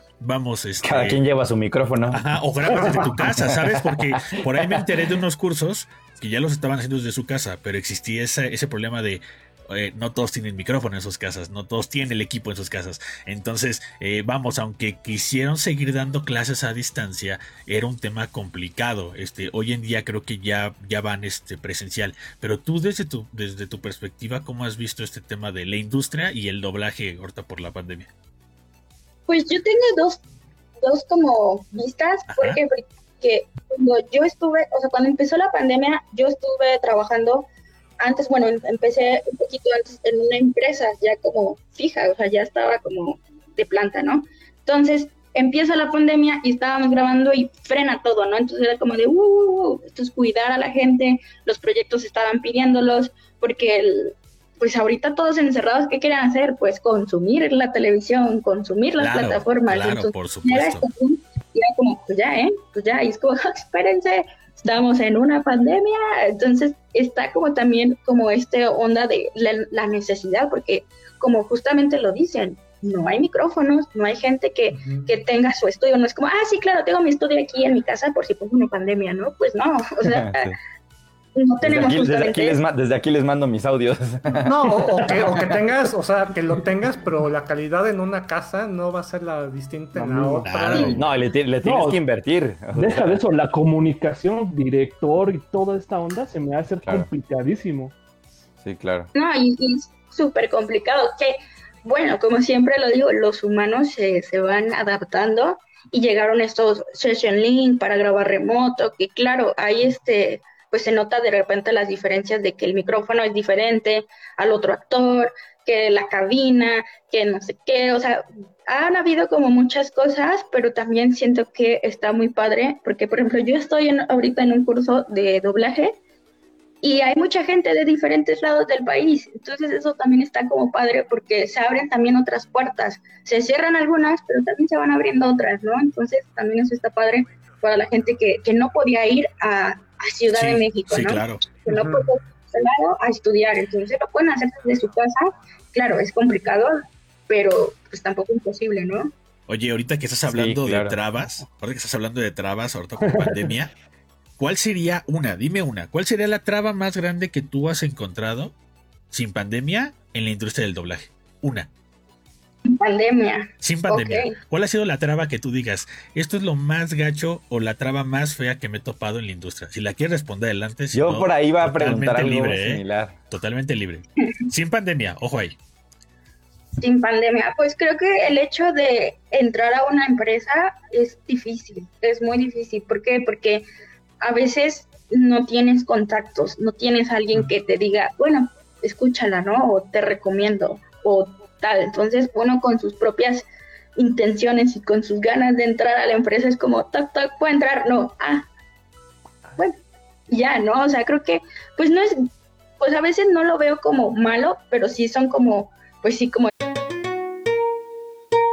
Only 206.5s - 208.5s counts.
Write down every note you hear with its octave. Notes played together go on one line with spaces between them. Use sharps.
C#4
C#4
F4
F#4
A#4
A#4